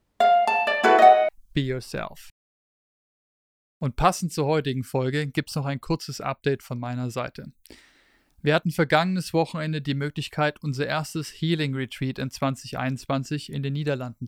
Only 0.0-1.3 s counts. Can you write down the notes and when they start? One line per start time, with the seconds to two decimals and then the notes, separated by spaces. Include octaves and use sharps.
0.20 F5
0.47 A5
0.67 D5
0.83 E4 F#4 A4 B4
0.99 D#5 F#5